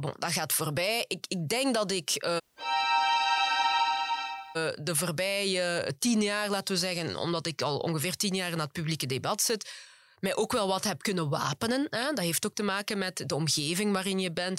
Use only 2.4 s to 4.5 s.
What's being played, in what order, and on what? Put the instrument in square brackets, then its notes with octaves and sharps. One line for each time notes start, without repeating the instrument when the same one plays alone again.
[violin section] G5 A#5 E6 G6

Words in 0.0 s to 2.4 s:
Bon, dat gaat voorbij. Ik, ik denk dat ik uh,